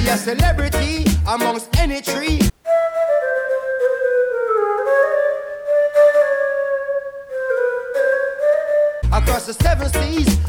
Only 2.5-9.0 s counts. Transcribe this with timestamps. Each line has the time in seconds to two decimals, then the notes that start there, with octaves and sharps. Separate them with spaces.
2.66 E5
2.94 E5
3.08 D5
3.21 C5
3.35 C5
3.48 C5
3.80 B4
3.86 C5
4.03 B4
4.31 A#4
4.48 A4
4.57 G#4
4.78 C5
4.85 C#5
5.03 D#5
5.12 D5
5.67 D5
5.94 D5
6.13 D5
6.22 C#5
7.31 C5
7.50 A#4
7.58 B4
7.94 C#5
7.99 C5
8.12 C#5
8.40 D5
8.53 D#5
8.66 D5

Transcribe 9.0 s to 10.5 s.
across the seven seas.